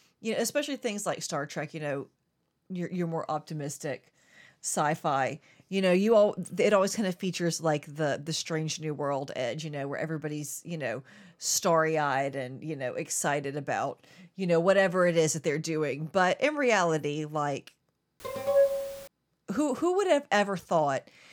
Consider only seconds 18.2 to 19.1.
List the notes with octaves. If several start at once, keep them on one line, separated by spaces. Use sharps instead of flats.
C5
C4
C#5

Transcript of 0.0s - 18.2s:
you know, especially things like Star Trek, you know, you're more optimistic sci-fi. You know, you all it always kind of features like the the strange new world edge, you know, where everybody's, you know, starry-eyed and, you know, excited about, you know, whatever it is that they're doing. But in reality, like